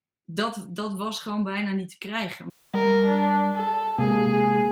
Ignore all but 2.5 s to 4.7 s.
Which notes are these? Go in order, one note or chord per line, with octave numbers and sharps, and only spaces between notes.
G3 A#4
D4
A4
C3 G#3 A#3 G#4